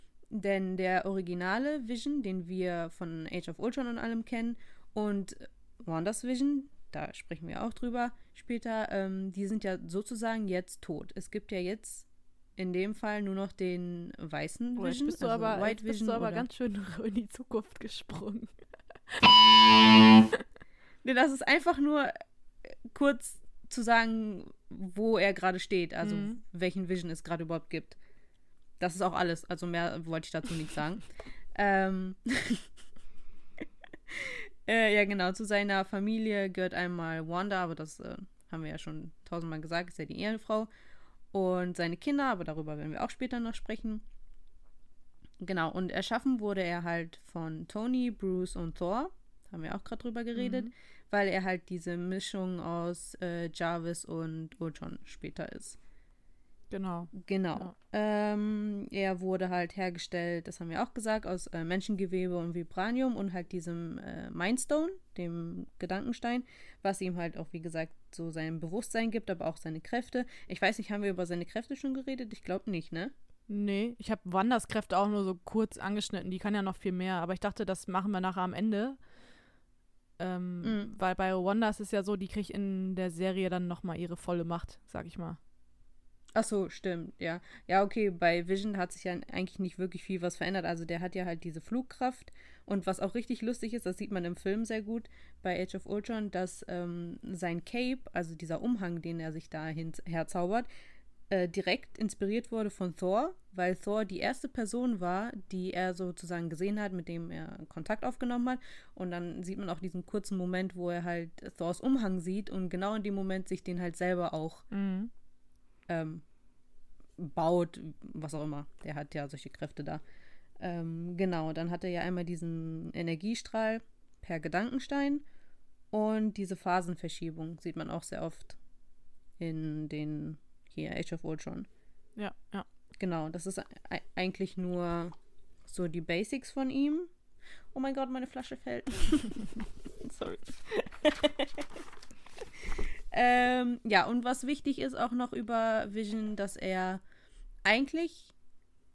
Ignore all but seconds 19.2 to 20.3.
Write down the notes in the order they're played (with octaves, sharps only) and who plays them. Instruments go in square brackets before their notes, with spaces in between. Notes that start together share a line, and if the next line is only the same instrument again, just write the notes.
[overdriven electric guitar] A2 B5